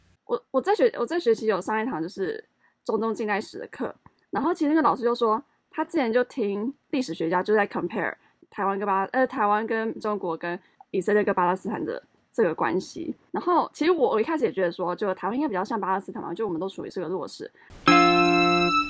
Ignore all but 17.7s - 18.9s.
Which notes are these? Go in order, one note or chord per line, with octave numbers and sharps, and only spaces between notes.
F3 D4 F4 E6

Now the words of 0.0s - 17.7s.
我我在学我在学习有上一堂就是中东近代史的课。然后其实那个老师就说，他之前就听历史学家就在 compare 台湾跟巴呃台湾跟中国跟以色列跟巴勒斯坦的这个关系。然后其实我我一开始也觉得说，就台湾应该比较像巴勒斯坦嘛，就我们都属于是个弱势。